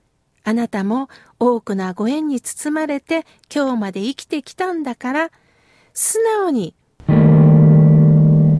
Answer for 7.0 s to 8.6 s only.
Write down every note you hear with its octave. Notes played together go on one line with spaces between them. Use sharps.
D#3 G3 A3 A#3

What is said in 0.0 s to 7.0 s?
あなたも多くなご縁に包まれて今日まで生きてきたんだから、素直に